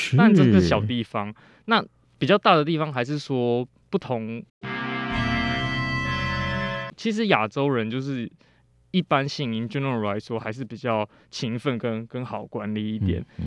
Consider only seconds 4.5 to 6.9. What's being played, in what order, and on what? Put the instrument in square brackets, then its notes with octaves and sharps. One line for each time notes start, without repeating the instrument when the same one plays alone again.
[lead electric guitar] C2 [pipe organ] C3 A#3
[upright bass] E1 A#2 [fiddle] E5 C6
[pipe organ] F#3 A6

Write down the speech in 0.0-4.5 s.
但这个小地方，那比较大的地方还是说不同。